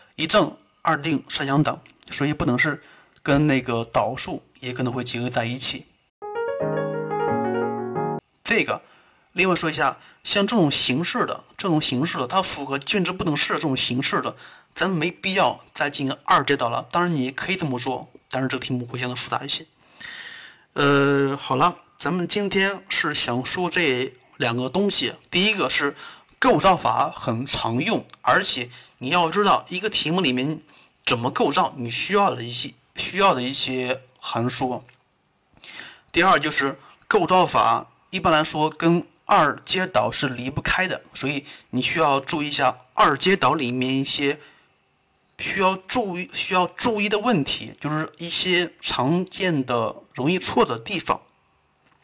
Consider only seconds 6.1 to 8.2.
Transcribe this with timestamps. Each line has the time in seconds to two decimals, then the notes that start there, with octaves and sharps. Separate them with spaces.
6.22 G#4
6.35 A#4
6.48 C#5
6.60 D#3 G#3 C#4 D#5
6.72 A#4
6.77 C#5
6.93 A#4
7.11 G#4
7.19 A#4
7.28 A#2 A#3 C#4 G#4
7.44 F#4
7.54 A#4
7.61 G#4
7.78 F#4
7.95 D#3 F#3 A#3 G#4